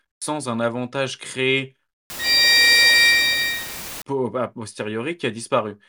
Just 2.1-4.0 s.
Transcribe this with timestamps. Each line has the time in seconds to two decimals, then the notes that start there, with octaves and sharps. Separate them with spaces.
2.24 A#6 D7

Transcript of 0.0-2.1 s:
sans un avantage créé